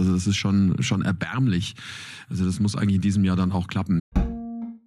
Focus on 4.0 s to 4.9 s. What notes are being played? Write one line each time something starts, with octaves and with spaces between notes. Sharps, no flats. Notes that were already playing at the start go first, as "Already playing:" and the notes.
A#3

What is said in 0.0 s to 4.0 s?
Also das ist schon schon erbärmlich. Also das muss eigentlich in diesem Jahr dann auch klappen.